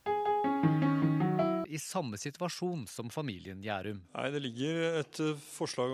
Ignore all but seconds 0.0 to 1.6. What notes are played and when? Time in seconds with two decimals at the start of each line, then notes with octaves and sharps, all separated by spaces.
0.06 G#4
0.25 G#4
0.44 C#4
0.63 D#3
0.82 C#4
1.02 D#3
1.20 F#3
1.39 E4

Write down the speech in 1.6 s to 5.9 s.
i samme situasjon som familien Gjærum. Nei, Det ligger et eh, forslag